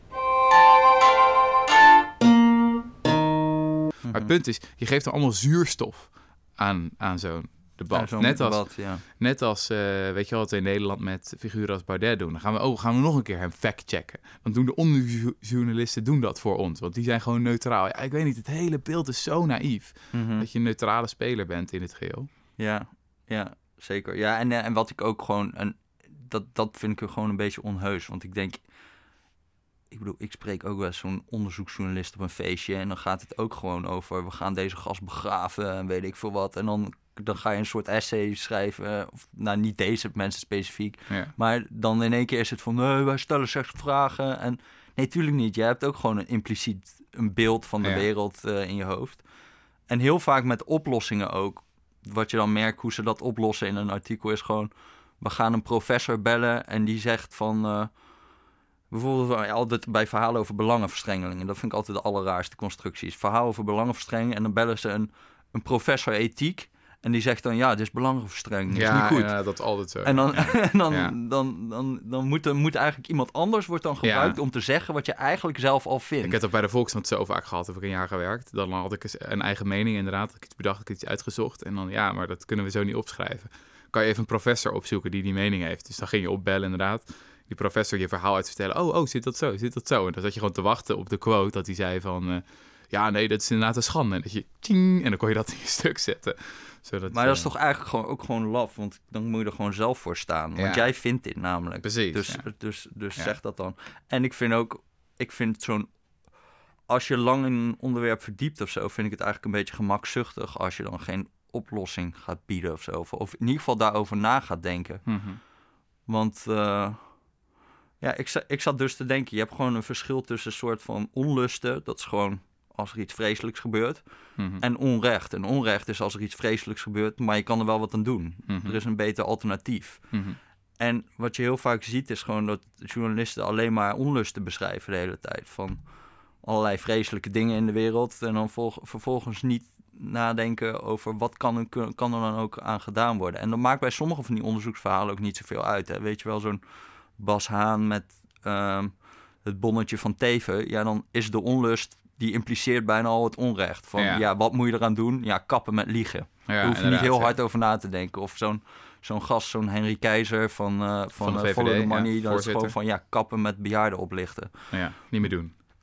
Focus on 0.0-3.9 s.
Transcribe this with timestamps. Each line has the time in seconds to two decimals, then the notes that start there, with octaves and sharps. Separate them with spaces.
0.16 C5 G5
0.51 A5
1.01 A3 F5
1.68 D4 F4 A4
2.21 A#3
3.05 D#3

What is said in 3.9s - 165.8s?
Maar het punt is, je geeft er allemaal zuurstof aan, aan zo'n debat. Ja, Net als, debat, ja. Net als, eh, weet je wat we in Nederland met figuren als Baudet doen. Dan gaan we, oh, gaan we nog een keer hem factchecken. Dan doen de onderzoeksjournalisten doen dat voor ons. Want die zijn gewoon neutraal. Ja, ik weet niet, het hele beeld is zo naïef. Mhm. Dat je een neutrale speler bent in het geheel. Ja, ja, zeker. Ja, en, eh, en wat ik ook gewoon, en dat, dat vind ik er gewoon een beetje onheus. Want ik denk, ik bedoel, ik spreek ook wel eens zo'n onderzoeksjournalist op een feestje. En dan gaat het ook gewoon over, we gaan deze gast begraven en weet ik veel wat. En dan, dan ga je een soort essay schrijven. Of, nou, niet deze mensen specifiek. Ja. Maar dan in één keer is het van, nee, wij stellen slechts vragen. En nee, tuurlijk niet. Jij hebt ook gewoon een impliciet een beeld van de Ja. wereld eh, in je hoofd. En heel vaak met oplossingen ook. Wat je dan merkt hoe ze dat oplossen in een artikel is gewoon... We gaan een professor bellen en die zegt van... Bijvoorbeeld eh, altijd bij verhalen over belangenverstrengelingen. Dat vind ik altijd de allerraarste constructies. Verhaal over belangenverstrengeling en dan bellen ze een, een professor ethiek. En die zegt dan, ja, dit is belangenverstrengeling, dat is ja, niet goed. ja, dat is altijd zo. En dan, en dan, Ja. dan, dan, dan, moet, er moet eigenlijk iemand anders wordt dan gebruikt om te zeggen wat je eigenlijk zelf al vindt. Ik heb dat bij de Volkskrant zo vaak gehad, heb ik een jaar gewerkt. Dan had ik een eigen mening inderdaad. Ik iets bedacht, ik iets uitgezocht. En dan, ja, maar dat kunnen we zo niet opschrijven. Kan je even een professor opzoeken die die mening heeft. Dus dan ging je opbellen inderdaad. Die professor je verhaal uit te vertellen. Oh, oh, zit dat zo, zit dat zo? En dan zat je gewoon te wachten op de quote dat hij zei van... eh, ja, nee, dat is inderdaad een schande. En dat je, en dan kon je dat in je stuk zetten. Zodat, maar dat is eh, toch eigenlijk gewoon, ook gewoon laf, want dan moet je er gewoon zelf voor staan. Want jij vindt dit namelijk. Precies, Dus, dus, dus zeg dat dan. En ik vind ook, ik vind zo'n... Als je lang in een onderwerp verdiept of zo, vind ik het eigenlijk een beetje gemakzuchtig als je dan geen oplossing gaat bieden of zo. Of, in ieder geval daarover na gaat denken. mhm. Want eh, ja, ik, ik zat dus te denken, je hebt gewoon een verschil tussen een soort van onlusten, dat is gewoon als er iets vreselijks gebeurt, Mhm. en onrecht. En onrecht is als er iets vreselijks gebeurt, maar je kan er wel wat aan doen. Mhm. Er is een beter alternatief. Mhm. En wat je heel vaak ziet is gewoon dat journalisten alleen maar onlusten beschrijven de hele tijd. Van allerlei vreselijke dingen in de wereld. En dan volg- vervolgens niet nadenken over wat kan er, kan er dan ook aan gedaan worden. En dat maakt bij sommige van die onderzoeksverhalen ook niet zoveel uit. Hè. Weet je wel, zo'n Bas Haan met ehm, het bonnetje van Teven. Ja, dan is de onlust, die impliceert bijna al het onrecht. Van Ja. ja, wat moet je eraan doen? Ja, kappen met liegen. Ja, Daar hoef je niet heel hard over na te denken. Of zo'n zo'n gast, zo'n Henry Keizer van, eh van, Van de eh, VVD, Follow the ja, Money. dat is gewoon van, ja, kappen met bejaarden oplichten. Ja, niet meer doen.